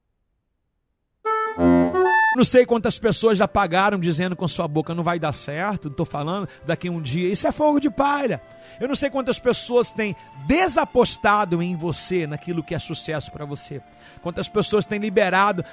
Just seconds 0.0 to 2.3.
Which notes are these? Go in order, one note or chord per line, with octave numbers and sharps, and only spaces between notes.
A4
F2
F#4
A5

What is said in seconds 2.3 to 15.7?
não sei quantas pessoas já pagaram dizendo com sua boca não vai dar certo, estou falando daqui um dia. Isso é fogo de palha. Eu não sei quantas pessoas têm desapostado em você, naquilo que é sucesso para você. Quantas pessoas têm liberado